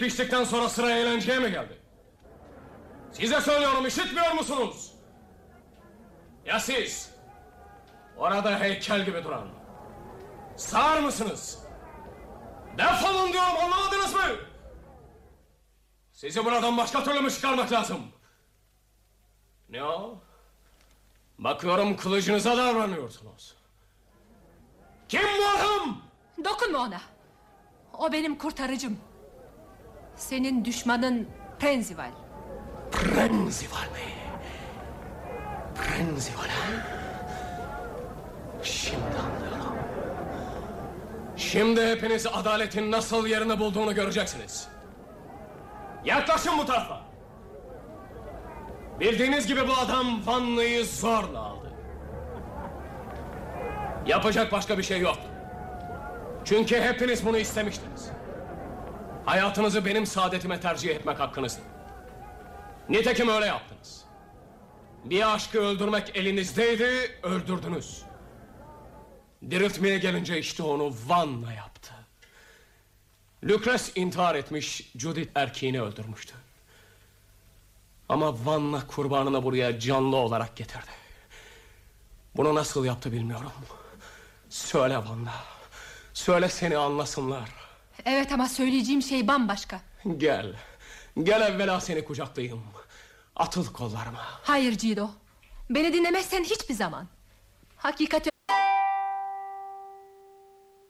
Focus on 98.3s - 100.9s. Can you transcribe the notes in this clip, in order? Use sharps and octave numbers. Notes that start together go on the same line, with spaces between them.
G4 B5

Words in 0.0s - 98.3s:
içtikten sonra sıra eğlenceye mi geldi? Size söylüyorum işitmiyor musunuz? Ya siz? Orada heykel gibi duran. Sağır mısınız? Defolun diyorum anlamadınız mı? Sizi buradan başka türlü mü çıkarmak lazım? Ne o? Bakıyorum kılıcınıza davranıyorsunuz. Kim bu adam? Dokunma ona. O benim kurtarıcım. Senin düşmanın Prenzival. Prenzival mi? Prenzival ha? Şimdi anlıyorum. Şimdi hepiniz adaletin nasıl yerini bulduğunu göreceksiniz. Yaklaşın bu tarafa. Bildiğiniz gibi bu adam Vanlı'yı zorla aldı. Yapacak başka bir şey yoktu. Çünkü hepiniz bunu istemiştiniz. Hayatınızı benim saadetime tercih etmek hakkınızdı. Nitekim öyle yaptınız. Bir aşkı öldürmek elinizdeydi, öldürdünüz. Diriltmeye gelince işte onu Van'la yaptı. Lucrece intihar etmiş, Judith erkeğini öldürmüştü. Ama Van'la kurbanını buraya canlı olarak getirdi. Bunu nasıl yaptı bilmiyorum. Söyle Van'la. Söyle seni anlasınlar. Evet ama söyleyeceğim şey bambaşka. Gel. Gel evvela seni kucaklayayım. Atıl kollarıma. Hayır Cido. Beni dinlemezsen hiçbir zaman. Hakikati